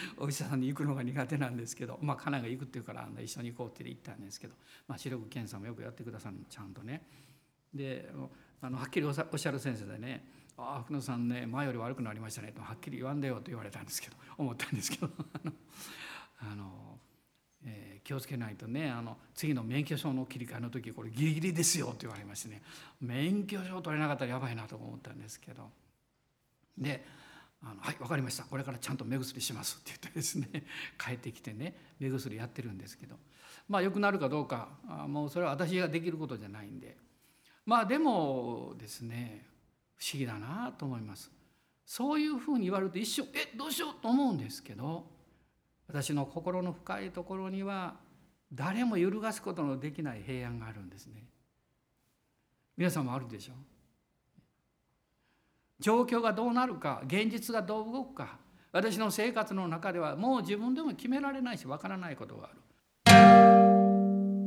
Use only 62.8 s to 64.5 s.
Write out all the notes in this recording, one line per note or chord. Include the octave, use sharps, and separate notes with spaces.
G3 A#3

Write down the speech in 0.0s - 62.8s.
お医者さんに行くのが苦手なんですけどまあ家内が行くっていうから一緒に行こうって言ったんですけど、まあ、視力検査もよくやってくださるちゃんとねであのはっきりおっしゃる先生でね「ああ福野さんね前より悪くなりましたね」とはっきり言わんでよと言われたんですけど思ったんですけどあの、えー、気をつけないとねあの次の免許証の切り替えの時これギリギリですよと言われましてね。免許証取れなかったらやばいなと思ったんですけど。であのはい分かりました。これからちゃんと目薬しますって言ってですね帰ってきてね目薬やってるんですけど。まあ良くなるかどうかもうそれは私ができることじゃないんで。まあでもですね不思議だなと思います。そういうふうに言われると一瞬えどうしようと思うんですけど私の心の深いところには誰も揺るがすことのできない平安があるんですね。皆さんもあるでしょう。状況がどうなるか現実がどう動くか私の生活の中ではもう自分でも決められないしわからないことがある。